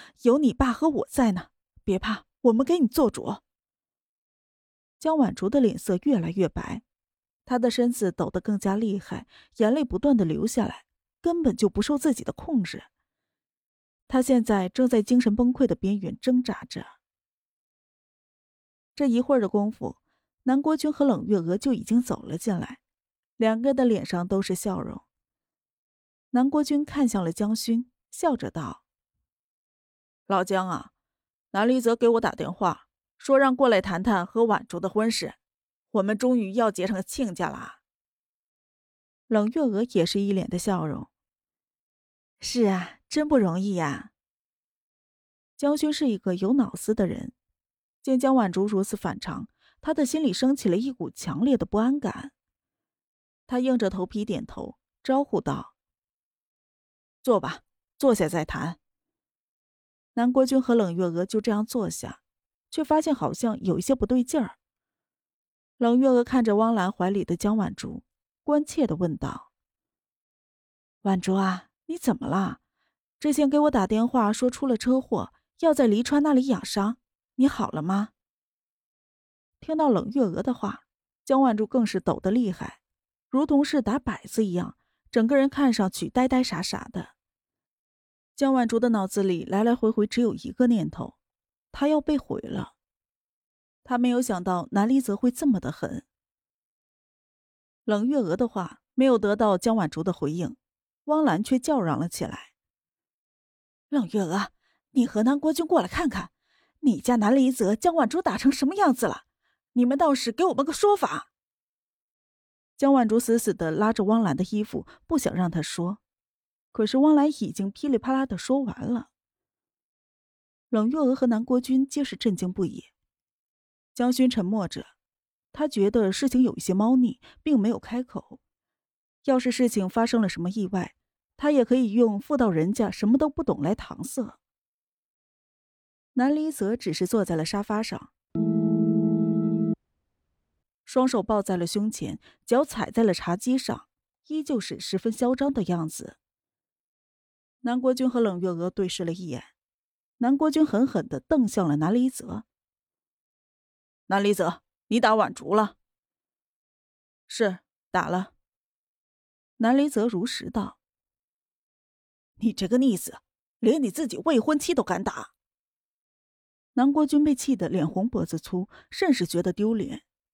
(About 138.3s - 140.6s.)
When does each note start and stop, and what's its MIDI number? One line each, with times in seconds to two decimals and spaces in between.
138.35 139.73 52
138.35 139.73 56
138.35 139.73 57
138.35 139.73 64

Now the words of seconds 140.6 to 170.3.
双手抱在了胸前，脚踩在了茶几上，依旧是十分嚣张的样子。南国君和冷月娥对视了一眼，南国君狠狠的瞪向了南离泽。南离泽，你打婉竹了？是打了。南离泽如实道：“你这个逆子，连你自己未婚妻都敢打！”南国君被气得脸红脖子粗，甚是觉得丢脸，